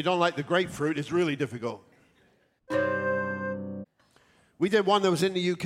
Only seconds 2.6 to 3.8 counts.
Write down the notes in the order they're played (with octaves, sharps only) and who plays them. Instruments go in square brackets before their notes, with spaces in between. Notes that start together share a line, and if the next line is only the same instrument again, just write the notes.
[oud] G2 C3 F#3 [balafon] D#4 C#5 [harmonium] C5